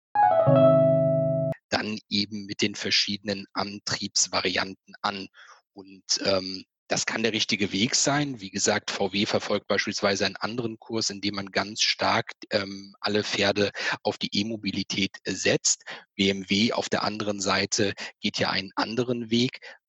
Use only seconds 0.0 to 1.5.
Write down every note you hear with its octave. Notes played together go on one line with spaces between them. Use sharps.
G#5
F#5
E5
D#5
C3 D#3 C#5
E5